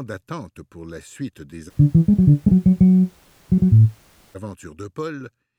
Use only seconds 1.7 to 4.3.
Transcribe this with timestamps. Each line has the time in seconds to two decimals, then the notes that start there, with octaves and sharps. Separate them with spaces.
1.79 D3
1.95 E3
2.08 G#3
2.18 F#3
2.27 D3
2.46 G#3
2.51 F#3
2.66 F#3
2.81 F#3
3.52 F#3
3.62 F#3
3.71 A2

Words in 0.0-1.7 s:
d'attente pour la suite des